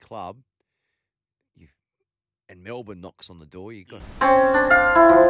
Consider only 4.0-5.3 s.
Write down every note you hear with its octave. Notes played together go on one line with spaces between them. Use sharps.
C4 C#4
D4
F5
E4
F3